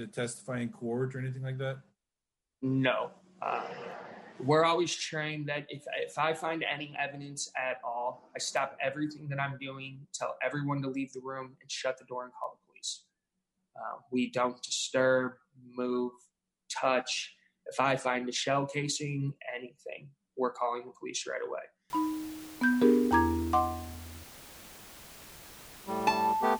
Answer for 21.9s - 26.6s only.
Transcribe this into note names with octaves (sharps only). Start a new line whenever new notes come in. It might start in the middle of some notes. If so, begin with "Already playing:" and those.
D#4 B5
B3 G6
B3 D4 G4 G#4 A#4
E2 E4 A#5 D6 G#6
D#5 F#5 C6 D6
A2 G3
A5
A3 B3 G4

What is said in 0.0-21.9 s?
to testify in court or anything like that? No, uh, we're always trained that if if I find any evidence at all, I stop everything that I'm doing, tell everyone to leave the room, and shut the door and call the police. Uh, we don't disturb, move, touch. If I find a shell casing, anything, we're calling the police right away.